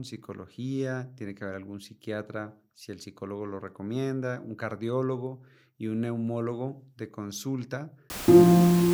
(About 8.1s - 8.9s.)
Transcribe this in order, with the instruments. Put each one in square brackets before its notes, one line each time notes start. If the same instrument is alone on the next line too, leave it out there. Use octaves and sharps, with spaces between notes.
[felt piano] F3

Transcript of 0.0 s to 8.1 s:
psicología, tiene que haber algún psiquiatra, si el psicólogo lo recomienda, un cardiólogo y un neumólogo de consulta